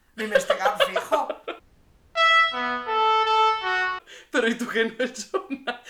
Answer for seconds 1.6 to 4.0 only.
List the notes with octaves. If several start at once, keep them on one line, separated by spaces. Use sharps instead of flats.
E5
B3
A4
A4
F#4